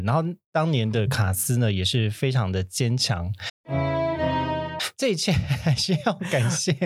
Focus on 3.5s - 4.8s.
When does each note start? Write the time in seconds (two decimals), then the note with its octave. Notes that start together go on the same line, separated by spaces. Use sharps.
3.69 E2 C#3 E3 E4
4.17 E2 C3 E3 D#4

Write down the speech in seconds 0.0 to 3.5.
然后当年的卡斯呢也是非常的坚强，